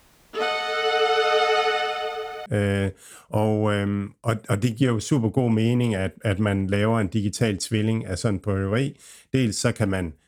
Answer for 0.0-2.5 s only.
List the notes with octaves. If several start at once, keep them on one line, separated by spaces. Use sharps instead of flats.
A4 D#5 F#5